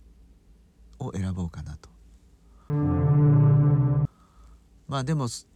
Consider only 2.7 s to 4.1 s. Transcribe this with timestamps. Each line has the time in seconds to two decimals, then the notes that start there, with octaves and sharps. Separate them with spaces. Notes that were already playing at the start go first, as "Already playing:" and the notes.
Already playing: D3
2.83 F2 C3
3.18 C2
3.23 A#2
3.55 C2 C3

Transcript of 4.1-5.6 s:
まあでも